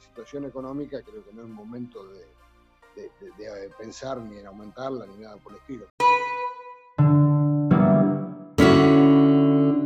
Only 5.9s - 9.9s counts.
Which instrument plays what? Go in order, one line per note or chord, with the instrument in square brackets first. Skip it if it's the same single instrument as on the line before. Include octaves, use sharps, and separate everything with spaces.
[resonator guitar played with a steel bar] B4
[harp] D3
F#3 G3 A#3 B3 E4
[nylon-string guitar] D3 C#4 E4 F#4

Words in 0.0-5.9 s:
situación económica, creo que no es momento de, de- de- de pensar ni en aumentarla ni nada por el estilo.